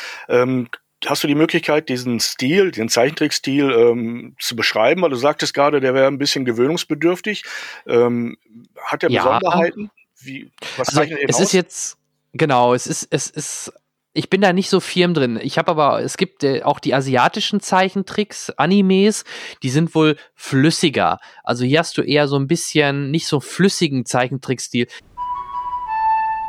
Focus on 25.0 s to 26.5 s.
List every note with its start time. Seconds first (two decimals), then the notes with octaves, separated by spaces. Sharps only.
25.17 B5
25.35 C#6
25.52 B5
25.69 B5
25.86 A5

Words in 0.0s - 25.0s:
Ähm, hast du die Möglichkeit, diesen Stil, den Zeichentrickstil ähm, zu beschreiben? Weil du sagtest gerade, der wäre ein bisschen gewöhnungsbedürftig. Ähm, hat der ja. Besonderheiten? Wie, was also, zeichnet es aus? ist jetzt, genau, es ist, es ist ich bin da nicht so firm drin. Ich habe aber, es gibt äh, auch die asiatischen Zeichentricks, Animes, die sind wohl flüssiger. Also hier hast du eher so ein bisschen nicht so flüssigen Zeichentrickstil.